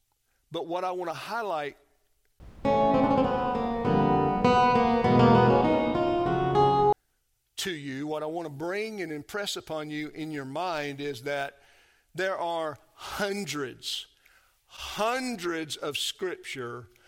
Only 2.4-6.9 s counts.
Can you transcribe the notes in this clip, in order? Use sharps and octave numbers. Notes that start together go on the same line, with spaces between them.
C3 E3 A3 C#4
C4
D4
C#4
C4
B3
A#3
F2 D3 G3 A#3 B3
B3
A#3
E2 B2 G#3 B3
A#3
B3
C#4
D#4
F4
F2 C#3 F#3 F#4
G#4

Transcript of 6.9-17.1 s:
to you, what I want to bring and impress upon you in your mind is that there are hundreds, hundreds of scripture